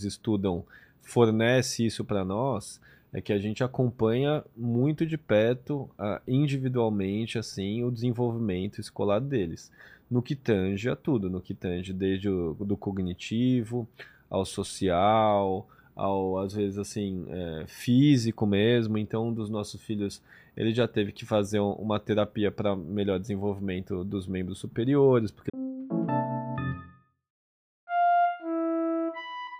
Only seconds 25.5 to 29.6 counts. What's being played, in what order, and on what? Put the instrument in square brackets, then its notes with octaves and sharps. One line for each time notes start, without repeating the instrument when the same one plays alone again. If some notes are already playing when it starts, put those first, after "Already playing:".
[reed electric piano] C4
E3 F3 A3 C#4 E4
C3 A#3 D4 E5 A5
F2 C3 D#6 A6
[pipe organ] F5
E4
B5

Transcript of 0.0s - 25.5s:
estudam fornece isso para nós, é que a gente acompanha muito de perto, ah, individualmente, assim, o desenvolvimento escolar deles. No que tange a tudo, no que tange desde o do cognitivo, ao social, ao às vezes assim é, físico mesmo. Então, um dos nossos filhos ele já teve que fazer um- uma terapia para melhor desenvolvimento dos membros superiores, porque